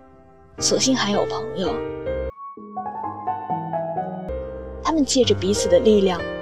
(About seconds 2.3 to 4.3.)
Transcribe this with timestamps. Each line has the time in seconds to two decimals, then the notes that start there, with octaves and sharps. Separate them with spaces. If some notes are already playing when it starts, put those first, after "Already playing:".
Already playing: C#6
2.57 G#3
2.77 F#5
2.86 G#5
2.95 A5
3.03 G#2 G#5 C6
3.27 F#5 A5
3.50 E3 F#5 A5
3.73 E5 G#5
3.96 F#3 D#5 F#5